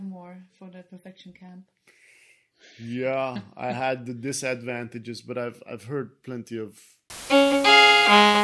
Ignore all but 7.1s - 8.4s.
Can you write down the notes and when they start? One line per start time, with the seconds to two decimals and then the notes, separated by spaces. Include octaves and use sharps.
7.30 C#4
7.64 G#4 F5
8.09 G#3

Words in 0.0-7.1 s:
more for the perfection camp? Yeah, I had the disadvantages, but I've I've heard plenty of